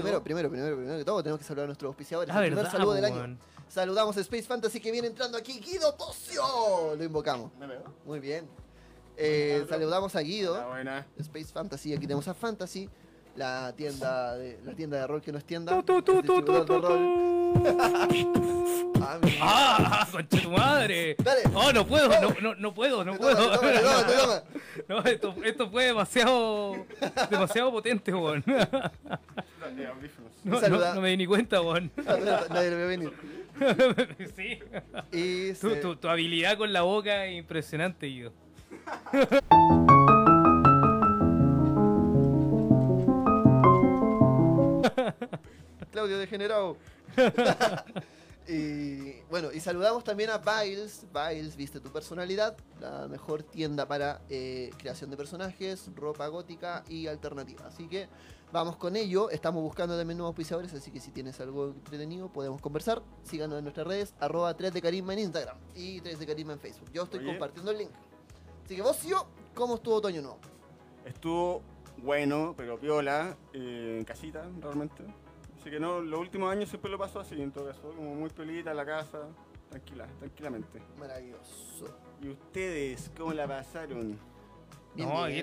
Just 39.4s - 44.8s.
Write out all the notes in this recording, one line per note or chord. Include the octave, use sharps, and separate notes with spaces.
E3 A5
E2
C#3 C#6
A3 D#6
E3 E6
E2 D#6
C#3 E6
A3 D#6
G#3 E6
E2
C#3
D#4
G#3
E2
C#3
D#4
A3
C3
F#3
C4
A3 D#6
C3
F#3 C6
C4
A3
C3
E3
C#4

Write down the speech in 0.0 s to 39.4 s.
primero, primero, primero, primero que todo, tenemos que saludar a nuestros auspiciadores. Ah, el primer verdad, saludo del año. Saludamos a Space Fantasy que viene entrando aquí, Guido Tocio. Lo invocamos. ¿Me veo? Muy bien. Eh, saludamos a Guido. Ah, buena. Space Fantasy, aquí tenemos a Fantasy, la tienda de, la tienda de rol que no es tienda. Tu, tu, tu, tu, distribuidor tu, de tu, rol. tu. Ah. ¡Ah! ¡Concha tu madre! Dale. ¡Oh, no puedo! No, no, no puedo, no Te puedo. toma, te toma, te toma, te toma. No, esto, esto fue demasiado demasiado potente, weón. No, Saluda. no, no me di ni cuenta, weón. Nadie lo vio venir. Sí. Y Tu, se- tu, tu habilidad con la boca es impresionante, Guido.